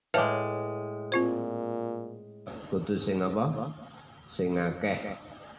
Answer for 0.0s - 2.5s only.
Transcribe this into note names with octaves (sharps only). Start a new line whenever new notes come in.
A2 G#3 B4 C#5 E5 F5 A5 D6
A#2 C4 F4 C5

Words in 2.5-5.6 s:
kudu sing apa? Sing akeh